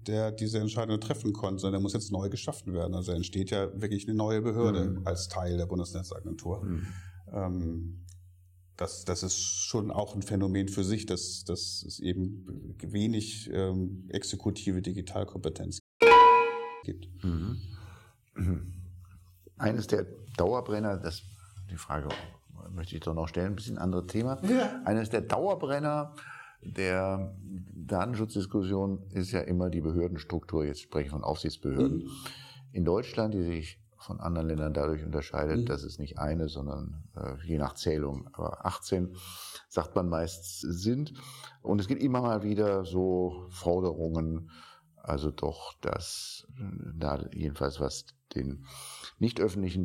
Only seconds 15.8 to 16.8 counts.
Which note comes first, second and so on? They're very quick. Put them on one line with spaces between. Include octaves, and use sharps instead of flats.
A#4 G#5 B5